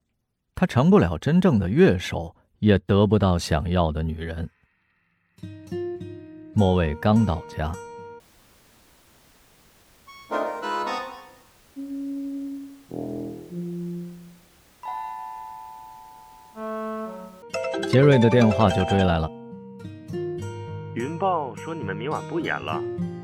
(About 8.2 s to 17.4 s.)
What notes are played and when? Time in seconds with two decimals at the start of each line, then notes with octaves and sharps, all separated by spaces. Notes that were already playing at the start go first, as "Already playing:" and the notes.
10.08 C#6
10.31 A3 C4 D4 D#4 F4 A#4
10.44 A#4
10.62 G#3 D#4 F4 B4 E6 F#6
10.86 B3 C4 A5 A#5 C#6 D#6
11.77 C#4
12.90 E1
13.51 F3
14.83 F#5 A5 B5
16.55 A3
17.06 F#3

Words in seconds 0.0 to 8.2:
他成不了真正的乐手，也得不到想要的女人。莫蔚刚到家，